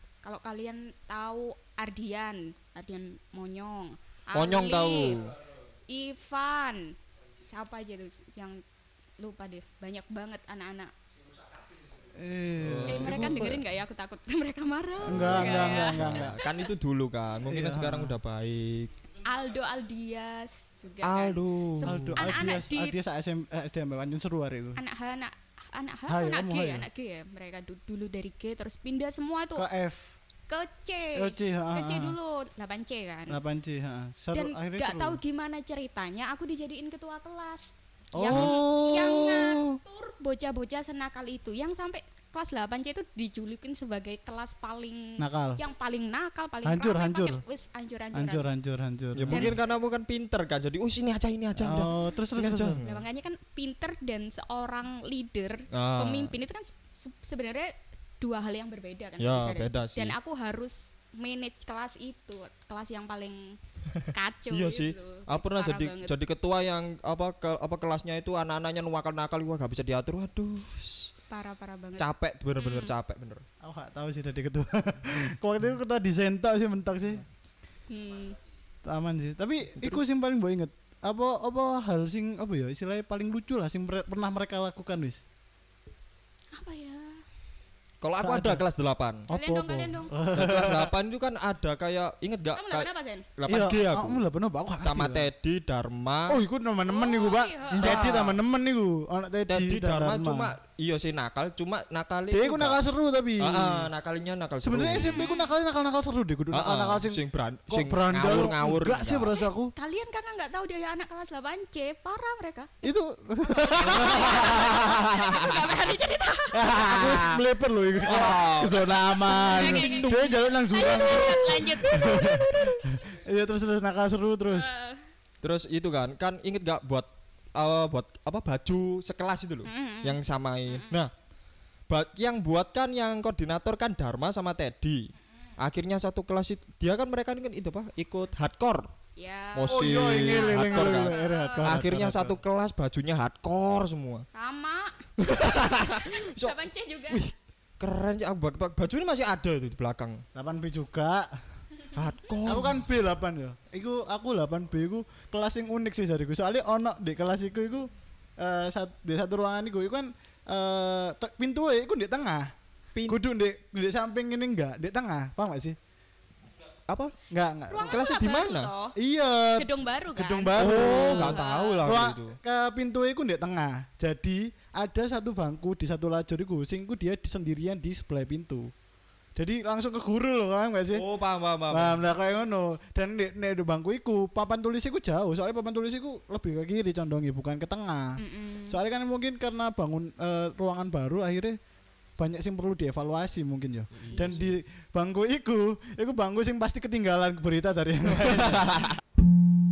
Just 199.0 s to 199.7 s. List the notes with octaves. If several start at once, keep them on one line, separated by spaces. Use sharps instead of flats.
F3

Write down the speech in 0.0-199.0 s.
Kalau kalian tahu Ardian, Ardian Monyong, Monyong Alif, tahu. Ivan, siapa aja tuh yang lupa deh, banyak banget anak-anak. eh, Eh mereka dengerin nggak ya? Aku takut mereka marah. Enggak, enggak, enggak, enggak, enggak. kan itu dulu kan. Mungkin Iya. sekarang udah baik. Aldo Aldias juga Aldo. kan. Aldo, anak-anak Aldias, di Aldias SM, eh, SDM seru hari itu. anak anak anak H, Hai, anak kamu G, hai. anak G ya. Mereka du- dulu dari G terus pindah semua tuh Ke F, ke C. ke C, ha, Ke C dulu 8C kan. 8C, ha. Seru, Dan akhirnya nggak tahu gimana ceritanya aku dijadiin ketua kelas. Oh. Yang yang ngatur bocah-bocah senakal itu yang sampai kelas 8C itu dijulikin sebagai kelas paling Nakal. yang paling nakal, paling Hancur, rame, hancur. paling- wis hancur-hancuran. Hancur, hancur, hancur. Ya mungkin karena kamu kan pinter kan. Jadi oh sini aja ini aja udah. Oh, terus terus Ini terus. aja. terus. Nah, makanya kan pinter dan seorang leader, Ah. pemimpin itu kan se- sebenarnya dua hal yang berbeda kan. Ya, sebenarnya. beda sih. Dan aku harus manage kelas itu, kelas yang paling kacau Iya sih. Aku pernah Parah jadi banget. jadi ketua yang apa ke, apa kelasnya itu anak-anaknya nakal-nakal wah gak bisa diatur. Waduh. Parah-parah banget. Capek bener-bener Hmm. capek bener. Aku gak tahu sih dari ketua. Waktu itu ketua desain tok sih mentok sih. Hmm. Aman sih. Tapi iku sing paling mbok inget. Apa apa hal sing apa ya istilahnya paling lucu lah sing pernah mereka lakukan wis. Apa ya? Kalau aku ada ada. kelas 8. Kalian dong, kalian dong. Dan kelas 8 itu kan ada kayak inget gak Kamu dapat apa, Sen? 8G Iya, aku. Kamu lah apa aku Sama. Teddy, Dharma. Oh, iku teman-teman Oh, niku, Pak. iya. Jadi Ah. teman-teman niku. Anak Teddy, Teddy dan Dharma cuma iya sih nakal, cuma nakal Dia iku nakal seru tapi. Heeh, nakalinya nakal seru. Sebenarnya SMP ku nakal nakal nakal seru deh, kudu nakal nakal sing sing beran- sing berandal ngawur-ngawur Enggak sih enggak. berasa aku. Kalian karena nggak tahu dia anak kelas 8C, parah mereka. Itu Aku nggak berani cerita. aku meleper loh. Ke zona aman. Dia jalan nang jurang. Lanjut. Iya terus terus nakal seru terus. Eh, Terus itu kan, kan inget gak buat eh, buat apa baju sekelas itu loh, yang samain. Nah, ba- yang buat kan yang koordinator kan Dharma sama Teddy. Akhirnya satu kelas itu dia kan mereka kan itu apa ikut hardcore. Ya. Mosi, Oh iya, ini ini hardcore kan. ini Akhirnya satu kelas bajunya hardcore semua. Sama. So- 8C juga. Wih, keren ya ba- ba- baju ini masih ada tuh di belakang. 8 B juga. Hardcore. Aku kan B8 ya. Iku aku 8B iku kelas yang unik sih jariku. Soalnya ono di kelas iku iku eh sat, di satu ruangan iku iku kan eh te- pintu e iku di tengah. Pin- Kudu di di samping ini enggak, di tengah. Paham gak sih? apa? Enggak, enggak. Ruangan Kelasnya di mana? Iya. Gedung baru kan? Gedung baru. Oh, nggak tahu lah Ruang itu. ke pintu iku di tengah. Jadi ada satu bangku di satu lajur iku sing iku dia di- sendirian di sebelah pintu. Jadi langsung ke guru loh kan gak sih? Oh, paham paham paham. Paham lah kayak ngono. Dan nek nek di bangku iku papan tulis iku jauh. Soalnya papan tulis iku lebih ke kiri condongnya bukan ke tengah. Mm-mm. Soalnya kan mungkin karena bangun eh, ruangan baru akhirnya banyak sing perlu dievaluasi mungkin ya. Dan di bangku iku, iku bangku sing pasti ketinggalan berita dari yang lain.